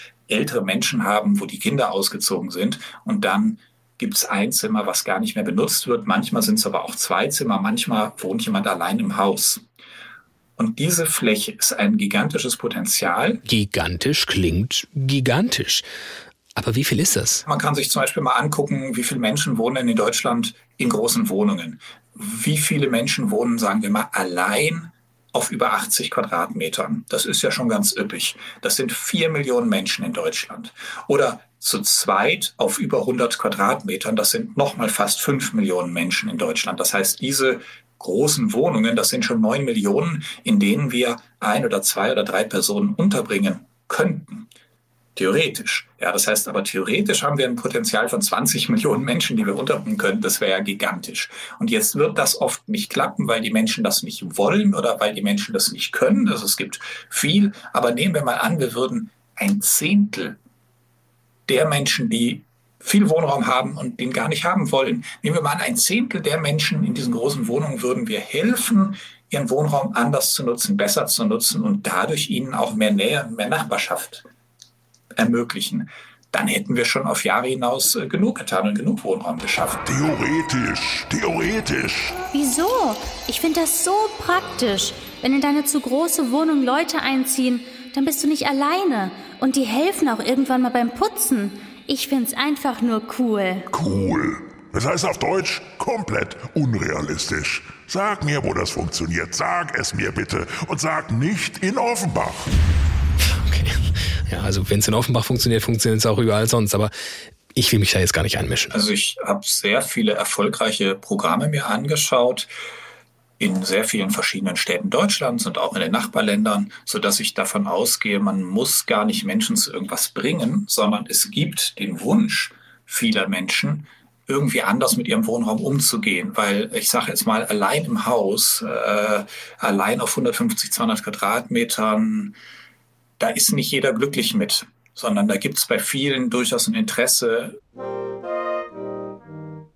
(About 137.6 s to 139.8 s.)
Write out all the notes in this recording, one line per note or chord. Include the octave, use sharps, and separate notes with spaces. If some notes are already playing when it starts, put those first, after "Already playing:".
A#2 G3 C4 G4 A#4
A#3 F4 C5 D#5
A#2 G3 C4 D#4
G2 D#3 A#3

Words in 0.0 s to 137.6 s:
ältere Menschen haben, wo die Kinder ausgezogen sind und dann gibt es ein Zimmer, was gar nicht mehr benutzt wird. Manchmal sind es aber auch zwei Zimmer, manchmal wohnt jemand allein im Haus. Und diese Fläche ist ein gigantisches Potenzial. Gigantisch klingt gigantisch. Aber wie viel ist das? Man kann sich zum Beispiel mal angucken, wie viele Menschen wohnen in Deutschland in großen Wohnungen. Wie viele Menschen wohnen, sagen wir mal, allein auf über 80 Quadratmetern. Das ist ja schon ganz üppig. Das sind vier Millionen Menschen in Deutschland. Oder zu zweit auf über 100 Quadratmetern. Das sind nochmal fast fünf Millionen Menschen in Deutschland. Das heißt, diese großen Wohnungen, das sind schon neun Millionen, in denen wir ein oder zwei oder drei Personen unterbringen könnten. Theoretisch. Ja, das heißt aber theoretisch haben wir ein Potenzial von 20 Millionen Menschen, die wir unterbringen können. Das wäre ja gigantisch. Und jetzt wird das oft nicht klappen, weil die Menschen das nicht wollen oder weil die Menschen das nicht können. Also es gibt viel. Aber nehmen wir mal an, wir würden ein Zehntel der Menschen, die viel Wohnraum haben und den gar nicht haben wollen. Nehmen wir mal an, ein Zehntel der Menschen in diesen großen Wohnungen würden wir helfen, ihren Wohnraum anders zu nutzen, besser zu nutzen und dadurch ihnen auch mehr Nähe, mehr Nachbarschaft ermöglichen. Dann hätten wir schon auf Jahre hinaus äh, genug getan und genug Wohnraum geschaffen. Theoretisch, theoretisch. Wieso? Ich finde das so praktisch. Wenn in deine zu große Wohnung Leute einziehen, dann bist du nicht alleine. Und die helfen auch irgendwann mal beim Putzen. Ich find's einfach nur cool. Cool. Das heißt auf Deutsch komplett unrealistisch. Sag mir, wo das funktioniert. Sag es mir bitte. Und sag nicht in Offenbach. Okay. Ja, also wenn es in Offenbach funktioniert, funktioniert es auch überall sonst. Aber Ich will mich da jetzt gar nicht einmischen. Also ich habe sehr viele erfolgreiche Programme mir angeschaut in sehr vielen verschiedenen Städten Deutschlands und auch in den Nachbarländern, so dass ich davon ausgehe, man muss gar nicht Menschen zu irgendwas bringen, sondern es gibt den Wunsch vieler Menschen, irgendwie anders mit ihrem Wohnraum umzugehen, weil ich sage jetzt mal allein im Haus, äh, allein auf 150, 200 Quadratmetern, da ist nicht jeder glücklich mit, sondern da gibt es bei vielen durchaus ein Interesse,